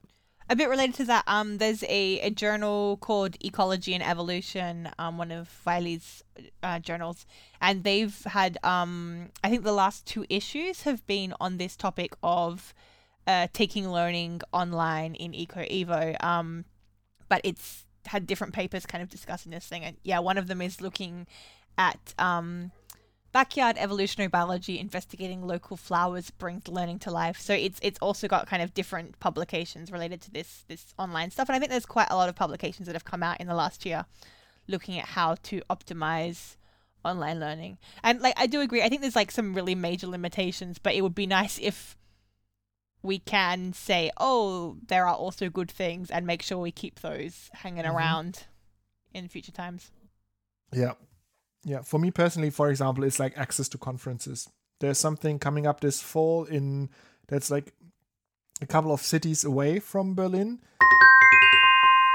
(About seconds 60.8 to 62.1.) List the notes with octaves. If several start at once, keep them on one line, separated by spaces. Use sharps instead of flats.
C6 A#6
A#6
C6 G6
G6 C7
D#7
G6 F7
F7
C6
C6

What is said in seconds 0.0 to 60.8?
a bit related to that, um, there's a, a journal called Ecology and Evolution, um, one of Wiley's uh, journals, and they've had, um, I think the last two issues have been on this topic of uh, taking learning online in Eco Evo, um, but it's had different papers kind of discussing this thing, and yeah, one of them is looking at um, backyard evolutionary biology investigating local flowers brings learning to life. So it's it's also got kind of different publications related to this this online stuff. And i think there's quite a lot of publications that have come out in the last year looking at how to optimize online learning. And like i do agree. I think there's like some really major limitations but it would be nice if we can say oh there are also good things and make sure we keep those hanging Mhm. around in future times. Yeah. Yeah. For me personally, for example, it's like access to conferences. There's something coming up this fall in that's like a couple of cities away from Berlin,